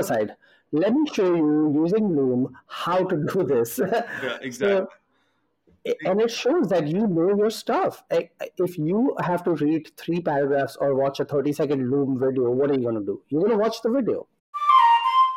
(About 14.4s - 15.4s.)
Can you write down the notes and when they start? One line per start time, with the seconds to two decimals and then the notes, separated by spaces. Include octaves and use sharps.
14.55 D6
14.69 C6
14.79 A#5
15.04 C6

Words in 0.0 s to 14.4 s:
aside. Let me show you using loom how to do this. Yeah exactly. so, and it shows that you know your stuff. If you have to read three paragraphs or watch a 30 second loom video what are you going to do? You're going to watch the video